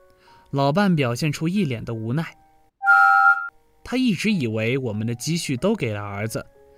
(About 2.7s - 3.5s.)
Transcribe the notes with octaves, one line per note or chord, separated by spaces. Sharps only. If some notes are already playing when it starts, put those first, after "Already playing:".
G5 E6 F6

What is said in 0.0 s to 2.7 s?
老伴表现出一脸的无奈，